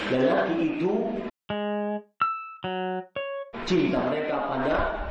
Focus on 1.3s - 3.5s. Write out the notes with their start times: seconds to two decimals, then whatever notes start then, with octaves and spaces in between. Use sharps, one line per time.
1.50 G#3
2.22 E6
2.64 F#3
3.16 C#5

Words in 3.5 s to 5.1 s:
cinta mereka pada